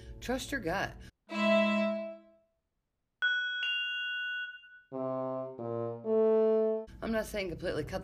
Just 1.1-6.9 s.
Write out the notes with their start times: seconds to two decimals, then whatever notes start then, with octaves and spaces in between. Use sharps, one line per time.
1.30 G#3 E4 E5
3.22 F#6
3.63 F7
4.93 C3
5.59 A#2
6.06 A3